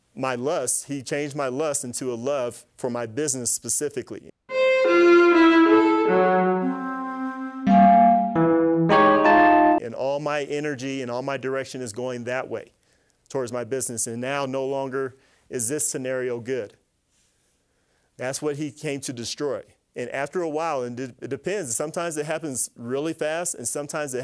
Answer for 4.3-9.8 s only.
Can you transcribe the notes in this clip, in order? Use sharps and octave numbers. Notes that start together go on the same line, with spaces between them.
C5
F4
E4
A4
F#3
C4
G3 A#3 F5 G#5
E3
G#3 D#4 G4 C#5
D#4 F4 A5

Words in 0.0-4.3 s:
my lust, he changed my lust into a love for my business specifically.